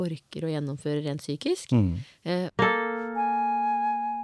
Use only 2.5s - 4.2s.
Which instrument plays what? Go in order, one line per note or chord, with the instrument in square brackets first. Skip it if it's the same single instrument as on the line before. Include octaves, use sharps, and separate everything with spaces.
[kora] A#3 A4
[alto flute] G#5